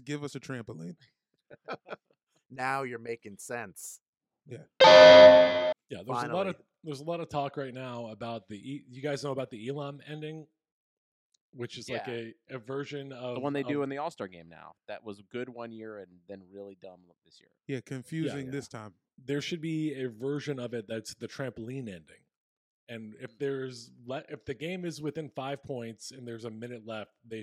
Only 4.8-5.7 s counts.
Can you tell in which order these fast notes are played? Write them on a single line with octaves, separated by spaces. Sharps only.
C5 A5 D#5